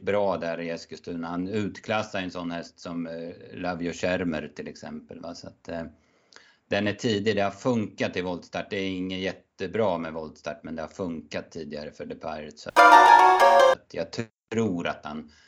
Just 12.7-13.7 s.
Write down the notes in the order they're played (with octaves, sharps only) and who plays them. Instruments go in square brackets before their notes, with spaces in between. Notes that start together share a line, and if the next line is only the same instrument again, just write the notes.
[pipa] D#4 B4 D5 F5
F#4 A5 A#5
A#4 G#5
F#4
A#3 G4 C#5
C5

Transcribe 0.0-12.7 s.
bra där i Eskilstuna. Han utklassade en sån häst som eh, Lavio Schermer till exempel. Va? Så att, eh, den är tidig, det har funkat i voltstart. Det är inget jättebra med voltstart men det har funkat tidigare för The Pirates så